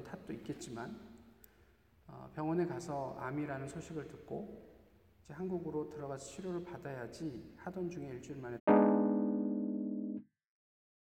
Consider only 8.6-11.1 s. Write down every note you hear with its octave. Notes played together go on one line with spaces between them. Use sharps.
G#3 B3 D4 D#4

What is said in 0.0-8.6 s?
탓도 있겠지만 어, 병원에 가서 암이라는 소식을 듣고 이제 한국으로 들어가서 치료를 받아야지 하던 중에 일주일 만에